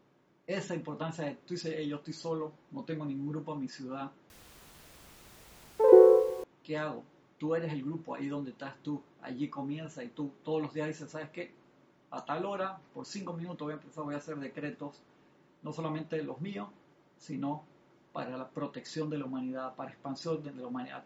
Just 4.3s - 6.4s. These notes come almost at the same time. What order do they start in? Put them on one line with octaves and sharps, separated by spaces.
A4 C5 B4 F#4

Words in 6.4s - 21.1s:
¿qué hago? Tú eres el grupo ahí donde estás tú, allí comienza y tú todos los días dices, ¿sabes qué? A tal hora, por cinco minutos voy a empezar, voy a hacer decretos, no solamente los míos, sino para la protección de la humanidad, para expansión de la humanidad.